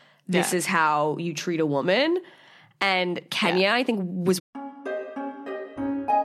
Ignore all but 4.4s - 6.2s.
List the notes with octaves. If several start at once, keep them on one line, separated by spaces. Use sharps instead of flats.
C#4
G4 C5 D#5
C#4
G4 C5 D#5
C#4 D#4
D#5 G#5